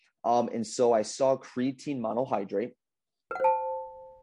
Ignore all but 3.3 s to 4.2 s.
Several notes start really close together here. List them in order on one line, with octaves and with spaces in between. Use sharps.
B4 F#5 C5 A5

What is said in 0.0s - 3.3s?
um, and so I saw creatine monohydrate,